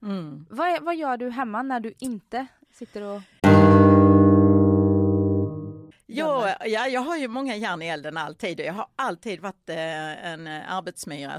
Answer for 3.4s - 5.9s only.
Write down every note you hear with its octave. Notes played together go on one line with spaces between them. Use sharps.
G2 D#3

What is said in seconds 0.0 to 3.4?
Mm. Vad, vad gör du hemma när du inte sitter och